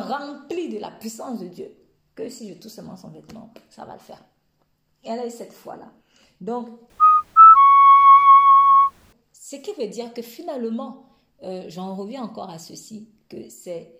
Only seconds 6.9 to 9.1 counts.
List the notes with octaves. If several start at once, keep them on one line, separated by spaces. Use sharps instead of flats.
D#6
E6
C#6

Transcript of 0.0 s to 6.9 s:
rempli de la puissance de Dieu que si je touche seulement son vêtement, ça va le faire. Et elle a eu cette foi-là. Donc,